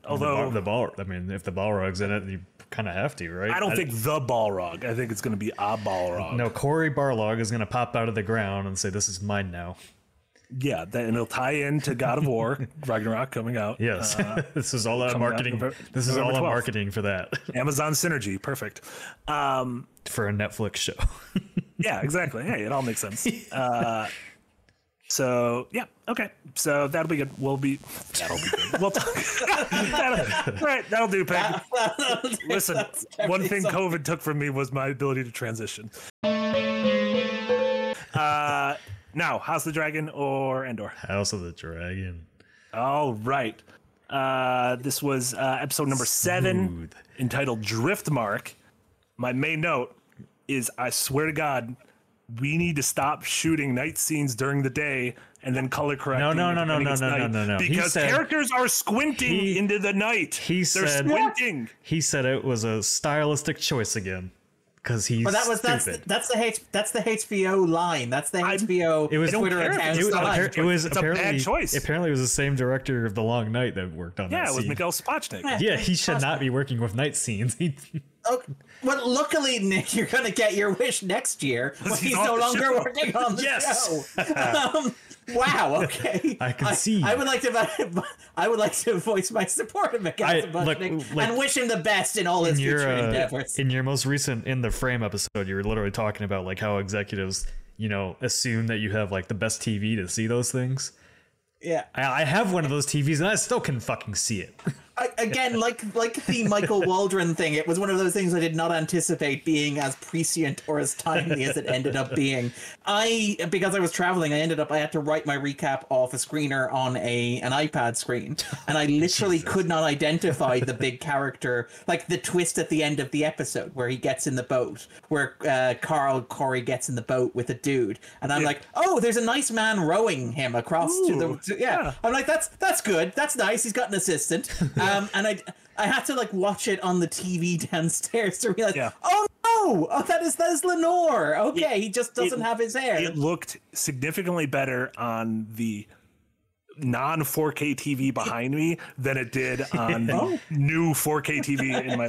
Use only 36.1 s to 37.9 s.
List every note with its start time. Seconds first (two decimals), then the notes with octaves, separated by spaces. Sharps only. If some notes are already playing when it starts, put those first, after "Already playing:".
36.24 A3 D#5
36.53 A3 C#5
36.84 G#3 C5
37.14 A3 B4
37.49 B4
37.59 C5